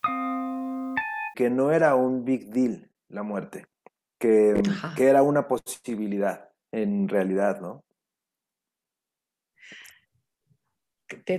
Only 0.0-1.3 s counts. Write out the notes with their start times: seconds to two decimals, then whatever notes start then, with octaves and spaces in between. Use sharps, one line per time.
0.04 C4 F5 D#6
0.97 G#5 A5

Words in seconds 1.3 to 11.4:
que no era un big deal la muerte, que, que era una posibilidad en realidad, ¿no? Te,